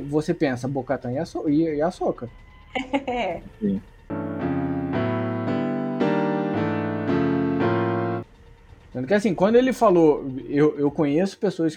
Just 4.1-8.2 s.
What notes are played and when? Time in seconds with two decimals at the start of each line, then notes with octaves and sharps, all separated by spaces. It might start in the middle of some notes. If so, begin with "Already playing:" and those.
Already playing: G2 E3 A3 C#4
4.40 F2 C#3 F3
4.93 A2 F#3 B3 E4
5.47 D3 G3 B3 E4
6.00 D#3 G3 A#3 D4
6.53 G#2 E3 A3 D4
7.07 F#2 C#3 F3 A3
7.60 A2 F3 A#3 C#4 F4